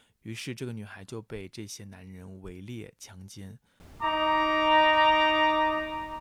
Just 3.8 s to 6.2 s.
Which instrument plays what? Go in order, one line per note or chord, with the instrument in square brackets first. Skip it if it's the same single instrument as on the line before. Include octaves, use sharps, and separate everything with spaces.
[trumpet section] D#4 A#5 D6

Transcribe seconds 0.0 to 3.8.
于是这个女孩就被这些男人围猎强奸，